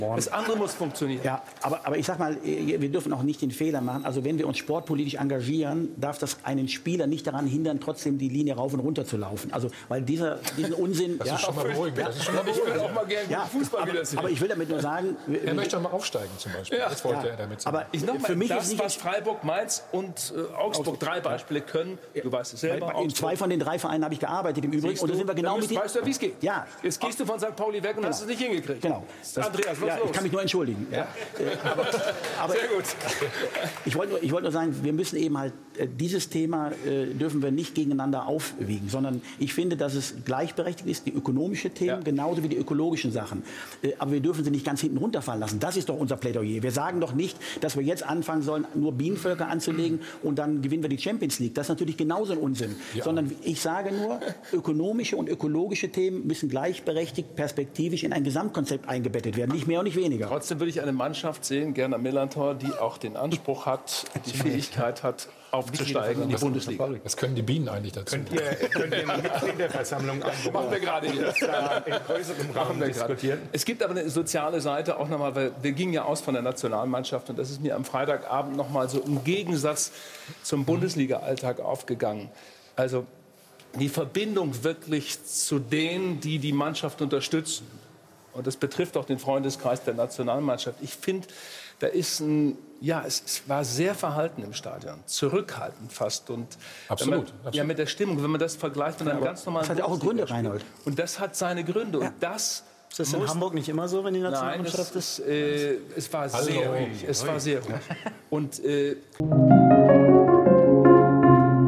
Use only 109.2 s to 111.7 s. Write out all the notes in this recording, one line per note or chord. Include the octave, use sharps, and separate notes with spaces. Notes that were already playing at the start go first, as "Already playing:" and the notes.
Already playing: D#3
C3 D#5
F#3 F5
C#3 D#5
C#3 C#5
C#3 F#4
C#3 F4
F#3 C5
C#3
C#3 F4
C#4
C3 F4
C3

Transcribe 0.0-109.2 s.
Das andere muss funktionieren. Ja, aber, aber ich sag mal, äh, wir dürfen auch nicht den Fehler machen. Also wenn wir uns sportpolitisch engagieren, darf das einen Spieler nicht daran hindern, trotzdem die Linie rauf und runter zu laufen. Also weil dieser diesen Unsinn. Das ist schon mal beruhigend. Ja, das ist schon mal. Ich will auch mal gerne ja, Fußball aber, wieder sehen. Aber ich will damit nur sagen, er möchte auch mal aufsteigen zum Beispiel. Ja. Das wollte ja. er damit sagen. Aber ich noch mal, für mich das, ist was Freiburg, Mainz und äh, Augsburg drei Beispiele können. Du weißt es selber. In zwei von den drei Vereinen habe ich gearbeitet im Übrigen. Und da sind wir genau mit. Weißt du, wie es geht? Ja. Jetzt gehst du von St. Pauli weg und genau. hast es nicht hingekriegt. Genau. Das, Andreas, was ja, los? Ich kann mich nur entschuldigen. Ja. aber, aber, Sehr gut. Ich wollte nur, wollt nur sagen, wir müssen eben halt äh, dieses Thema äh, dürfen wir nicht gegeneinander aufwiegen, sondern ich finde, dass es gleichberechtigt ist, die ökonomischen Themen ja. genauso wie die ökologischen Sachen. Äh, aber wir dürfen sie nicht ganz hinten runterfallen lassen. Das ist doch unser Plädoyer. Wir sagen doch nicht, dass wir jetzt anfangen sollen, nur Bienenvölker anzulegen und dann gewinnen wir die Champions League. Das ist natürlich genauso ein Unsinn. Ja. Sondern ich sage nur, ökonomische und ökologische Themen müssen gleichberechtigt perspektivisch in ein Gesamtkonzept eingebettet werden. Nicht mehr und nicht weniger. Trotzdem würde ich eine Mannschaft sehen, gerne Millantor, die auch den Anspruch hat, die Fähigkeit hat, aufzusteigen in die Bundesliga. Was können die Bienen eigentlich dazu? Könnt ihr, könnt ihr Mitgliederversammlung Machen wir gerade hier. in größerem Rahmen diskutieren? Es gibt aber eine soziale Seite auch nochmal, weil wir gingen ja aus von der Nationalmannschaft und das ist mir am Freitagabend nochmal so im Gegensatz zum Bundesliga-Alltag aufgegangen. Also die Verbindung wirklich zu denen, die die Mannschaft unterstützen. Und das betrifft auch den Freundeskreis der Nationalmannschaft. Ich finde, da ist ein, ja, es, es, war sehr verhalten im Stadion, zurückhaltend fast. Und absolut, man, absolut. Ja, mit der Stimmung, wenn man das vergleicht mit einem ja, ganz normalen Das hat ja auch Gründe, Reinhold. Und das hat seine Gründe. Ja. Und das ist das in Hamburg nicht immer so, wenn die Nationalmannschaft ist? Äh, es war Hallo. sehr ruhig. Es war sehr ruhig. Und äh,